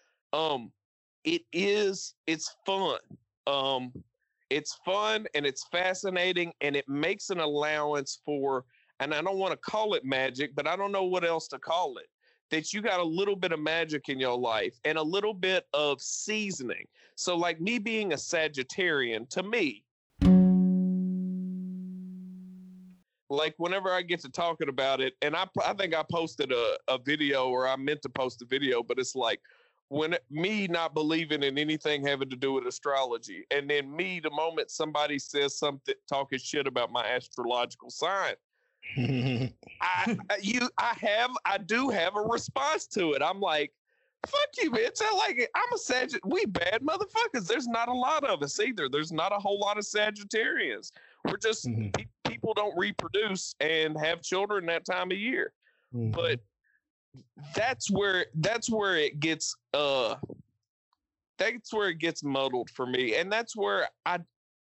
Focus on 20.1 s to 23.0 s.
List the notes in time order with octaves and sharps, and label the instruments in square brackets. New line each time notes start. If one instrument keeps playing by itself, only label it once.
[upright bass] F#3 C#4